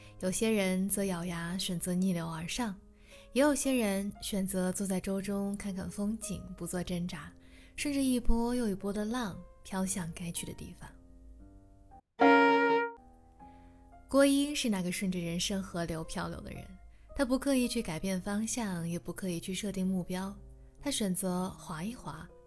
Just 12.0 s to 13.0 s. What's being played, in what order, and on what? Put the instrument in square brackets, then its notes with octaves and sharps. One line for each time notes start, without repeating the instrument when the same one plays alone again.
[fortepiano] C#4 F5 [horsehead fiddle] A#4